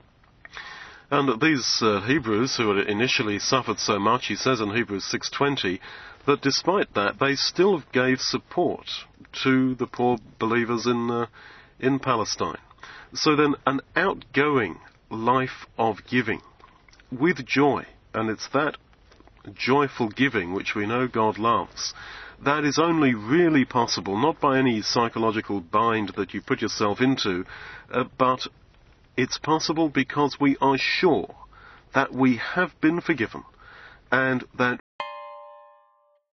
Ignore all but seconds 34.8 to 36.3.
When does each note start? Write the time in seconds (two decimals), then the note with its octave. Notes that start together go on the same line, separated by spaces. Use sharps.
35.00 D5 G#5 A#5 C6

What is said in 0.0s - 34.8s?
And these uh, Hebrews who had initially suffered so much, he says in Hebrews 6:20, that despite that they still gave support to the poor believers in uh, in Palestine. So then, an outgoing life of giving with joy, and it's that joyful giving which we know God loves. That is only really possible not by any psychological bind that you put yourself into, uh, but it's possible because we are sure that we have been forgiven and that